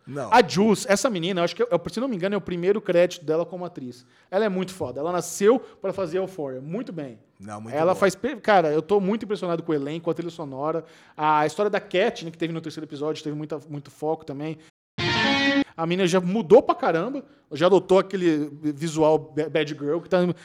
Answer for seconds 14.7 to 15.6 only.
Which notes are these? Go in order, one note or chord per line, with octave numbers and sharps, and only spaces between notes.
F3
A#4
A3
C#4